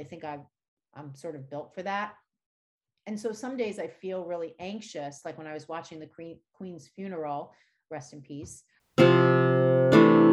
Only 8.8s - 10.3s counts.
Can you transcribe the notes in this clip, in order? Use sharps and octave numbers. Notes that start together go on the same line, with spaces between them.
C3 F3 C4
C3 E3 A3 D4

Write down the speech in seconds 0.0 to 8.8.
think I I'm sort of built for that. And so some days I feel really anxious like when I was watching the Queen, Queen's funeral, rest in peace.